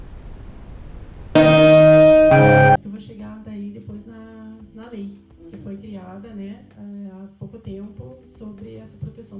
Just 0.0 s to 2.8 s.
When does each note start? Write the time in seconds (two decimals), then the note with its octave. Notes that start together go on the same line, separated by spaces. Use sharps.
1.35 D#3 D#4
2.31 G#2 C#3 G5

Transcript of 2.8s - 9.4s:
porque eu vou chegar daí depois na, na lei, que foi criada né, eh, há pouco tempo sobre essa proteção